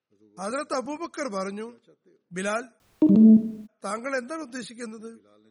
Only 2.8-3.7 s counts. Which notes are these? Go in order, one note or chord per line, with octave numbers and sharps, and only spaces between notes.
D#4
G3
A3